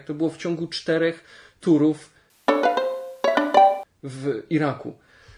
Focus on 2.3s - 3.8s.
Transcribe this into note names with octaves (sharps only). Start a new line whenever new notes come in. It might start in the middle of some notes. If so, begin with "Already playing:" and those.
D4 A4 C#5
B4 F5
C5
C#5 E5
D4
D5 G5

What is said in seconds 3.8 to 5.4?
w Iraku.